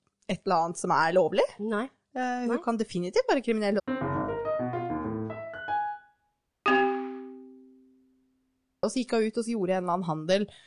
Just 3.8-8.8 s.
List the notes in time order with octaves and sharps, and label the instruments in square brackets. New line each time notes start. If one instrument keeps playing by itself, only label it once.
[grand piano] C4
F#1
G#1
A#4
D#5
B2
F4
D#2
A2
E5
F#6
G#5
[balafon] C4 G4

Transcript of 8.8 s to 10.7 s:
Og så gikk hun ut og så gjorde en eller annen handel